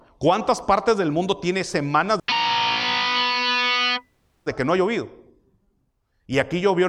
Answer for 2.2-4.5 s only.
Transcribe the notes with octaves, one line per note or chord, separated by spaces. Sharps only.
B3 A#5